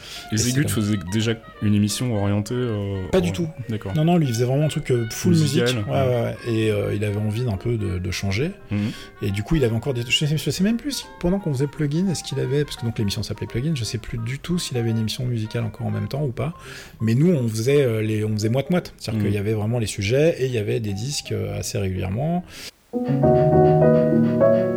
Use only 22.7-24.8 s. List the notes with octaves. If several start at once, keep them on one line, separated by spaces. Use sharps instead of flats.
B3
C#3
D#2 D#4 F#4
D#3
D#2 D#4 F#4
D#3
A#3 B4 D#5
D#3
A#2
F#3
A#2 C#5 E5
F#3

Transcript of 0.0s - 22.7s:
Et c'est faisait déjà une émission orientée. Pas du tout. D'accord. non non lui il faisait vraiment un truc full Musical, musique ouais, ouais. et il avait envie d'un peu de, de changer Mhm. et du coup il avait encore des je sais, je sais même plus si pendant qu'on faisait plugin est-ce qu'il avait parce que donc l'émission s'appelait plugin je sais plus du tout s'il avait une émission musicale encore en même temps ou pas mais nous on faisait les on faisait moite moite C'est-à-dire Mhm. qu'il y avait vraiment les sujets et il y avait des disques euh, assez régulièrement.